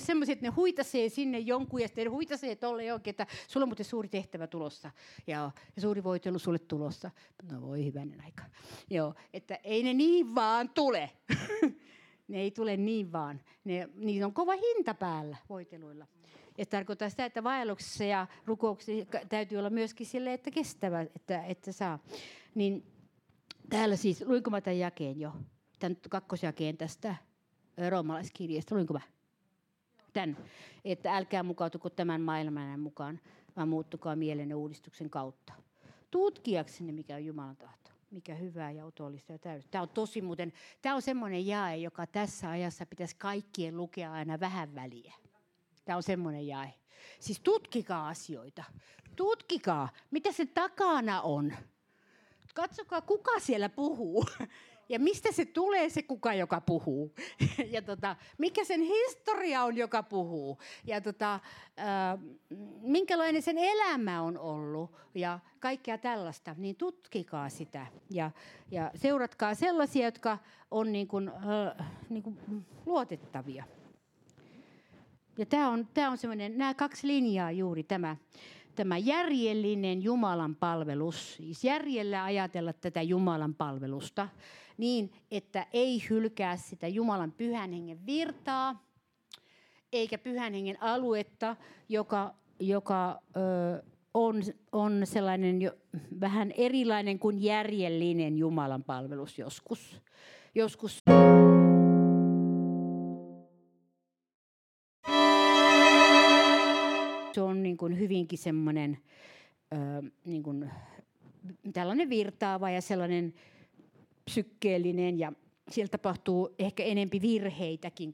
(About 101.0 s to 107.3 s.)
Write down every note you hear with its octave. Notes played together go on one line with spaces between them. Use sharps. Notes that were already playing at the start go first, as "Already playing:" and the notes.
F3 C4 G#4 A#4 C#5
D4 G4 D#5 E5 B5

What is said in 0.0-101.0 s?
semmoisia, että ne huitasee sinne jonkun ja sitten ne huitasee tolle jonkin, että sulla on muuten suuri tehtävä tulossa ja, ja suuri voitelu sulle tulossa. No voi hyvänen aika. Joo, että ei ne niin vaan tule. ne ei tule niin vaan. Ne, niillä on kova hinta päällä voiteluilla. Ja tarkoittaa sitä, että vaelluksessa ja rukouksessa täytyy olla myöskin sille, että kestävä, että, että saa. Niin täällä siis, luinko mä tämän jakeen jo? Tämän kakkosjakeen tästä roomalaiskirjasta, luinko mä? Tän, että älkää mukautuko tämän maailman mukaan, vaan muuttukaa mielen uudistuksen kautta. Tutkiaksenne, mikä on Jumalan tahto mikä hyvää ja otollista ja täydellistä. Tämä on tosi muuten, tämä on semmoinen jae, joka tässä ajassa pitäisi kaikkien lukea aina vähän väliä. Tämä on semmoinen jae. Siis tutkikaa asioita. Tutkikaa, mitä se takana on. Katsokaa, kuka siellä puhuu. Ja mistä se tulee se kuka, joka puhuu. Ja tota, mikä sen historia on, joka puhuu. Ja tota, äh, minkälainen sen elämä on ollut. Ja kaikkea tällaista. Niin tutkikaa sitä. Ja, ja seuratkaa sellaisia, jotka on niin kuin, äh, niin kuin luotettavia. Ja tämä on, tämä on semmoinen, nämä kaksi linjaa juuri tämä, tämä järjellinen Jumalan palvelus, siis järjellä ajatella tätä Jumalan palvelusta niin, että ei hylkää sitä Jumalan pyhän hengen virtaa, eikä pyhän hengen aluetta, joka, joka ö, on, on sellainen jo, vähän erilainen kuin järjellinen Jumalan palvelus joskus. Joskus